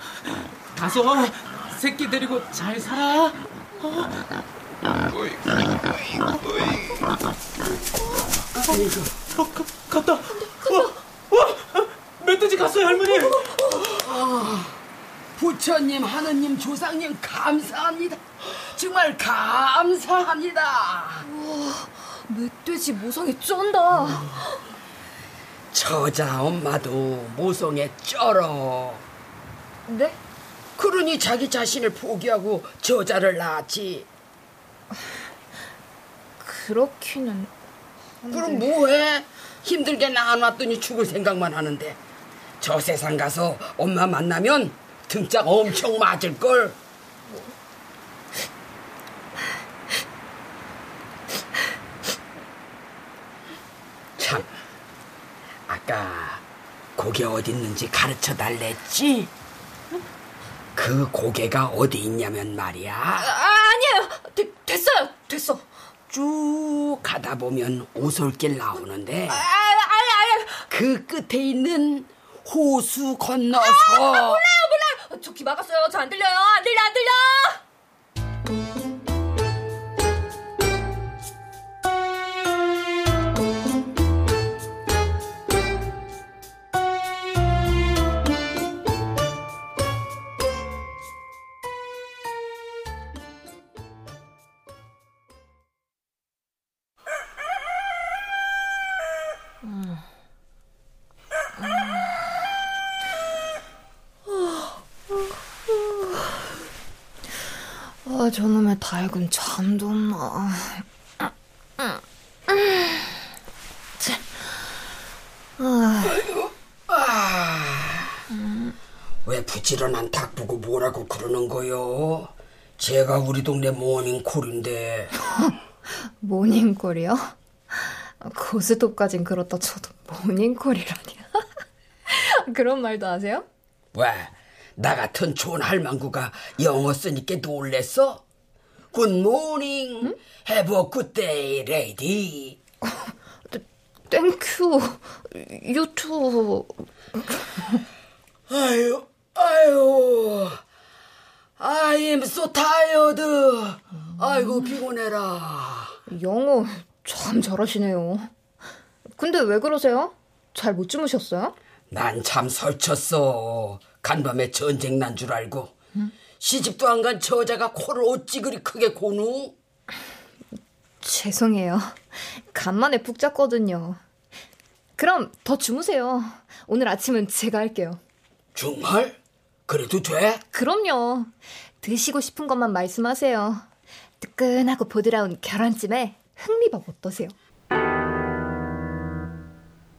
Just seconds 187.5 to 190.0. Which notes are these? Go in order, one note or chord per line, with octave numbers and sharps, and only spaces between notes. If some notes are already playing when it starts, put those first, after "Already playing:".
E2 D#3 B3 F#4 G4 A4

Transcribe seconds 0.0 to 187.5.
가서 새끼 데리고 잘 살아. 어, 가, 갔다. 와, 와, 멧돼지 갔어요, 할머니. 부처님, 하느님, 조상님 감사합니다. 정말 감사합니다. 멧돼지 모성이 쩐다. 저자 엄마도 모성에 쩔어. 네? 그러니 자기 자신을 포기하고 저자를 낳았지. 그렇기는. 그럼 뭐해? 힘들게 낳아놨더니 죽을 생각만 하는데. 저 세상 가서 엄마 만나면 등짝 엄청 맞을걸. 참, 아까 고개 어디 있는지 가르쳐 달랬지? 그 고개가 어디 있냐면 말이야. 아, 아니에요. 되, 됐어요. 됐어. 쭉 가다 보면 오솔길 나오는데 아, 아니, 아니. 그 끝에 있는 호수 건너서 아, 몰라요, 몰라요. 저귀 막았어요. 저 안 들려요. 안 들려, 안 들려. 저놈의 닭은 잠도 없나. 왜 부지런한 닭 보고 뭐라고 그러는 거요? 제가 우리 동네 모닝콜인데 모닝콜이요? 고스톱까진 그렇다 쳐도 모닝콜이라니. 그런 말도 아세요? 왜? 나 같은 좋은 할망구가 영어 쓰니까 놀랬어? Good morning, have a good day, lady. Thank you. You too. 아유, 아유, I am so tired. 아이고, 피곤해라. 영어 참 잘하시네요. 근데 왜 그러세요? 잘 못 주무셨어요? 난 참 설쳤어. 간밤에 전쟁 난 줄 알고. 시집도 안 간 저자가 코를 어찌 그리 크게 고누? 죄송해요. 간만에 푹 잤거든요. 그럼 더 주무세요. 오늘 아침은 제가 할게요. 정말? 그래도 돼? 그럼요. 드시고 싶은 것만 말씀하세요. 뜨끈하고 보드라운 계란찜에 흑미밥 어떠세요?